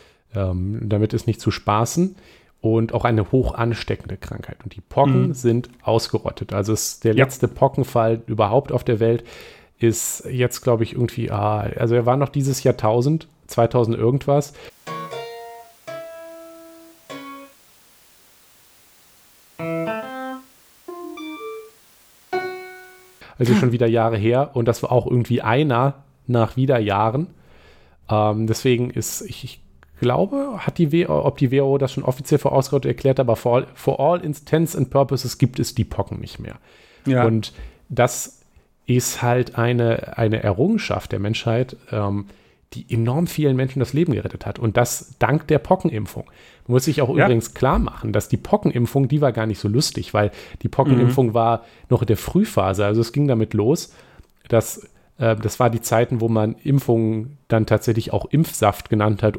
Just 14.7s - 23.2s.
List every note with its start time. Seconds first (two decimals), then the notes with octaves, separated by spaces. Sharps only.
14.87 E3 A#3 C#5
15.11 A#4 F5
15.87 E4
17.10 C#4 B4
19.59 E3
19.87 A3
20.03 C4
20.88 F4
21.02 D#4
21.17 D#4 D6
21.38 A4
22.33 F#4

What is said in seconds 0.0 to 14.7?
ähm, damit ist nicht zu spaßen und auch eine hoch ansteckende Krankheit. Und die Pocken mhm. sind ausgerottet. Also es, der ja. letzte Pockenfall überhaupt auf der Welt ist jetzt, glaube ich, irgendwie, ah, also er war noch dieses Jahrtausend, 2000 irgendwas,